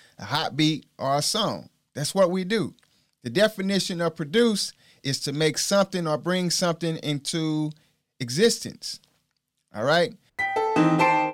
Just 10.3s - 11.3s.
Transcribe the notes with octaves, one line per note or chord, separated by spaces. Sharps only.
G5 B6
A4
D#3 E3 C4 D#4
D#3 G4 C5 A5 C7 D7